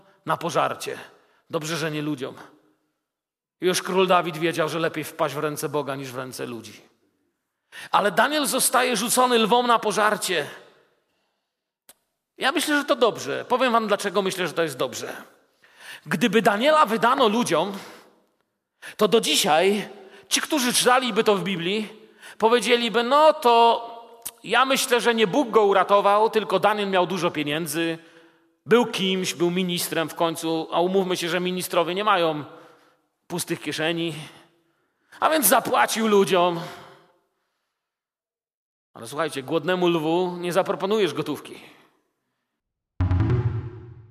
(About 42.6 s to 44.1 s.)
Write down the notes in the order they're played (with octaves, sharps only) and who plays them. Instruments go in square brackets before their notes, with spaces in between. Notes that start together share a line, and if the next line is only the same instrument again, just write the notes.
[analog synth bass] F#2
F#2
A2
B2